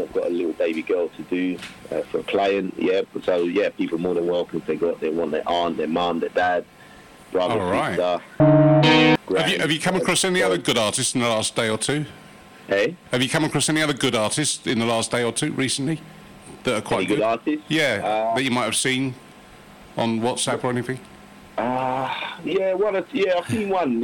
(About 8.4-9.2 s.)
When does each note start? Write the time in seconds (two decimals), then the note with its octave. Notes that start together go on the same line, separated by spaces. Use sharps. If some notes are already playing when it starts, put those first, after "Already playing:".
Already playing: D3 D#4
8.83 D#3 B3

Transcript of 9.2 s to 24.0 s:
Have you, have you come grand- across any so- other good artists in the last day or two? Hey, Have you come across any other good artists in the last day or two recently that are quite any good artists? Yeah, Uh, that you might have seen on WhatsApp or anything. Uh, yeah, one. Or, yeah, I've seen one.